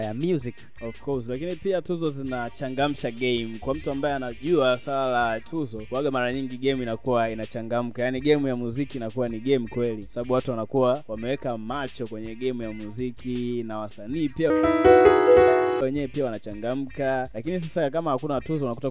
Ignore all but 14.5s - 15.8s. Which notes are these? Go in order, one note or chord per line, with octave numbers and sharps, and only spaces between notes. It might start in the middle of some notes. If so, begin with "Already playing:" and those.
Already playing: D#4 B4
E4 E5
F#4 B4
G#4 A#5
B4
F#4
E5